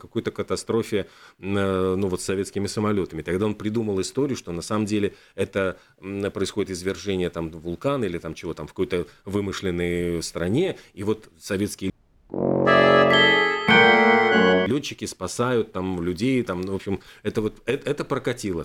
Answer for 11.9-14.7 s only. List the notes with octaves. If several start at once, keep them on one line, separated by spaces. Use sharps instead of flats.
F#1
G#4 D5 E5
G#4 A4 B6 G7
A#2 A3 A#3 F#5 G5 C6 C#7 G7
F#2 C#5 F#6